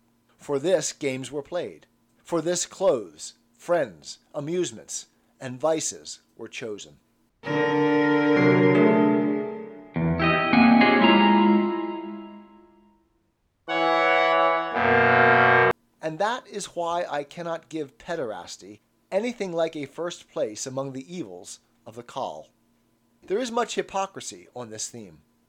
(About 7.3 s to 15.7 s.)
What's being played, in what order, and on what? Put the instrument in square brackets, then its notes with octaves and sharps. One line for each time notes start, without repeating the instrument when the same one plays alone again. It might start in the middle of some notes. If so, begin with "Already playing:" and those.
[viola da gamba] D3 A#4
[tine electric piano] C3 F#3 C7
A3 D4 G#4
[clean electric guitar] E2
E4 G4 D#5
A#3 C4 D4 F#5 G#5
F4 G4 G#4 C5 C#5 D#5
G#3 E4 F4 A#5
[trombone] E3 [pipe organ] C#5 F#5
[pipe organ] F#2 B2 [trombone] A#3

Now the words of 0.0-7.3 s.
For this games were played. For this clothes, friends, amusements, and vices were chosen.